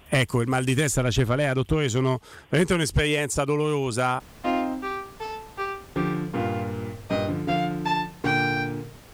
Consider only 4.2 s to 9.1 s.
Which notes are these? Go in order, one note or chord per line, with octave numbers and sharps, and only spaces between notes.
C4 D#4 F4
G4
A4
G4
D3 F3 G4
G2 A#2 F4
G2 A#2 D#5
D3 F3
D3 F3 F5
A5
A#2 D3 G5